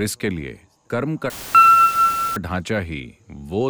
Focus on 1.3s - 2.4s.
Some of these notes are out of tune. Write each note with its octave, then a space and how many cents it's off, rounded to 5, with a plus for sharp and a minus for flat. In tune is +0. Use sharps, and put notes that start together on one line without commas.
E6 +35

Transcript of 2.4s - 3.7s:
ढांचा ही वो